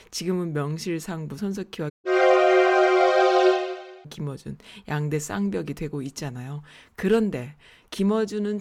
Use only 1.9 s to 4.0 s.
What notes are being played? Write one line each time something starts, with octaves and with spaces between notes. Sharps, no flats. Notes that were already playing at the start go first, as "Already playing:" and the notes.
F#4 C5 D#5 F5 G5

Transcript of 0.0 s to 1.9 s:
지금은 명실상부 손석희와